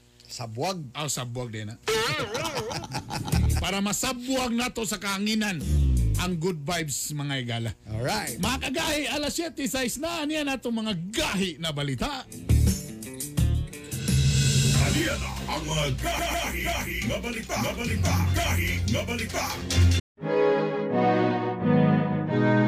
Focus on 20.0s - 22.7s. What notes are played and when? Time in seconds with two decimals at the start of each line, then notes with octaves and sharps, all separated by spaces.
20.21 D#3 G#3 C#4 G#4 B4
20.90 A#2 F#3 B3 D#4 F#4
21.59 G#2 D#3 F#3 B3
22.28 B2 G#3 D#4